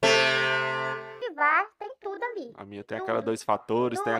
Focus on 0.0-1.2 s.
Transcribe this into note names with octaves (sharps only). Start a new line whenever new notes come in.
C3 A3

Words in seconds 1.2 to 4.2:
ativar, tem tudo ali. A minha tem Tudo. aquela dois fatores, tem Tudo.